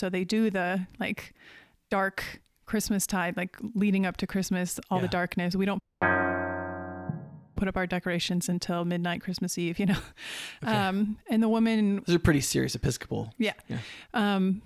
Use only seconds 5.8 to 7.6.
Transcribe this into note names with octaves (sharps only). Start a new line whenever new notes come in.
F#2 F3 C#4 D#4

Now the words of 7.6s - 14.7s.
put up our decorations until midnight Christmas Eve, you know. Um, and the woman, those are pretty serious Episcopal. yeah. Yeah. Um,